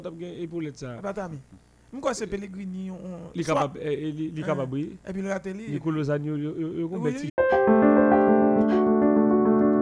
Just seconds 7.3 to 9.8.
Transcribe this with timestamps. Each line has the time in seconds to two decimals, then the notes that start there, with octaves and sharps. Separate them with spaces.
7.38 C5
7.52 G4
7.67 A3
7.82 D4
7.97 C5
8.12 G4
8.28 A3
8.41 D4
8.56 A3
8.72 F#4
8.87 A3
9.02 D4
9.16 A3
9.31 F#4
9.45 A3
9.61 D4